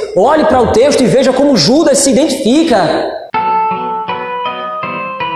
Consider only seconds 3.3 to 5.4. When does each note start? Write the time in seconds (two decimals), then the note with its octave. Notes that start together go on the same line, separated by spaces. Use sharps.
3.34 F#3 B3 A4
3.71 F#3
3.76 B3
4.08 F#3 B3 B4
4.46 F#3 B3 D#5
4.83 E3 G3 B3 C5
5.20 E3 B4